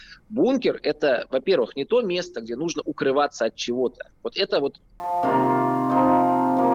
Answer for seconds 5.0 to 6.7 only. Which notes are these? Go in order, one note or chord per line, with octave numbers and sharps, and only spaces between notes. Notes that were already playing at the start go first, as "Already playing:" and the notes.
Already playing: F3
C3 D#3 A#3 F4
F3 C4 D#4
F3 A#3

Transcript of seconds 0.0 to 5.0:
Бункер– это, во-первых, не то место, где нужно укрываться от чего-то. Вот это вот